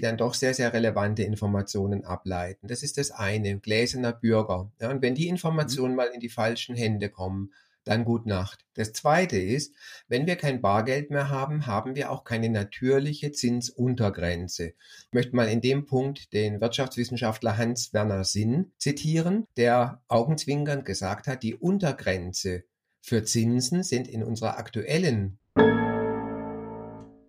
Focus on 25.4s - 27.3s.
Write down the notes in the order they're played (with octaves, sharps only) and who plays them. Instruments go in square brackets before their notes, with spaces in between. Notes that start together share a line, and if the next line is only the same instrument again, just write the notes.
[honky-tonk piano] A1 A#3 A4 G#6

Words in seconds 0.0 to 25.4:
dann doch sehr, sehr relevante Informationen ableiten. Das ist das eine, gläserner Bürger. Ja, und wenn die Informationen mhm. mal in die falschen Hände kommen, dann gut Nacht. Das zweite ist, wenn wir kein Bargeld mehr haben, haben wir auch keine natürliche Zinsuntergrenze. Ich möchte mal in dem Punkt den Wirtschaftswissenschaftler Hans-Werner Sinn zitieren, der augenzwinkernd gesagt hat, die Untergrenze für Zinsen sind in unserer aktuellen